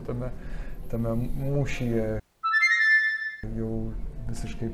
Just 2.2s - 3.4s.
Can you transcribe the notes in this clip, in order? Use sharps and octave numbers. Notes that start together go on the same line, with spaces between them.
E6
A6
C7
A#6
A6